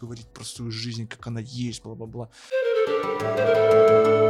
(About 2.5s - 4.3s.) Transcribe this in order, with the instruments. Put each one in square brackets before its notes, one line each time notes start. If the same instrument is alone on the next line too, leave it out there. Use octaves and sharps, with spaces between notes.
[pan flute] C5
A#4
A4
[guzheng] D4 [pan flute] G4
[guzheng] G3
A2
[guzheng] A2 [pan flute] C5
[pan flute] A#4
[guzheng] G3 [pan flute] A4
[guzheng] A2
A2
D4